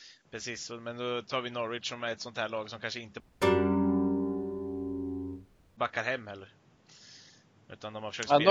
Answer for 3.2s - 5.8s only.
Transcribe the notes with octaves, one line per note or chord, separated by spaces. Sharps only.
F#2 G3 D4